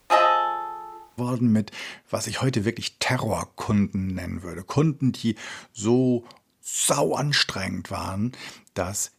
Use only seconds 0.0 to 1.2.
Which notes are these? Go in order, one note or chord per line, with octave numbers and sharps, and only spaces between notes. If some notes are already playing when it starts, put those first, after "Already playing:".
F3 G#4 A4 D#5